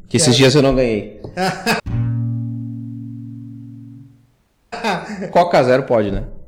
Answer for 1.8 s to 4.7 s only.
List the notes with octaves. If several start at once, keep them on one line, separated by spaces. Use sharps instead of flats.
A#2 C#3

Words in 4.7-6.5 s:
Coca zero pode, né?